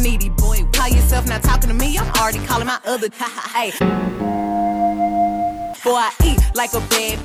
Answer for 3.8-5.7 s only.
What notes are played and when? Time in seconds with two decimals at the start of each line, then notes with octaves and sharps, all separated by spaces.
3.81 A#1 F#3 G#3
4.20 G#2 F5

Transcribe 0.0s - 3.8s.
needy boy. Call yourself not talking to me. I'm already calling my other. Hey,